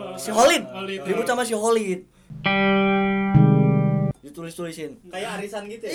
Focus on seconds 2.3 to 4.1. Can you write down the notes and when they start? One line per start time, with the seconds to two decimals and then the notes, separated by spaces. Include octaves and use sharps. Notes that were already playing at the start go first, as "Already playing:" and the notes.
Already playing: C3 D#3 G#3
2.46 G3 G4
3.35 C3 D#3 G#3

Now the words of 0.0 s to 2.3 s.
Si. Holid. Ribut sama si Holid.